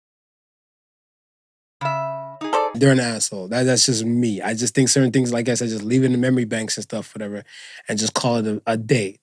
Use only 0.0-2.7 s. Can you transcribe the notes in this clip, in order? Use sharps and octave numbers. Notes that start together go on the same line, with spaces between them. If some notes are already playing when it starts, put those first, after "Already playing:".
C#3 E5
D#4 G#4
A4 C5 D5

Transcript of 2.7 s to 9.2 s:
they're an asshole. That, that's just me. I just think certain things, like I said, just leave it in the memory banks and stuff, whatever, and just call it a, a day.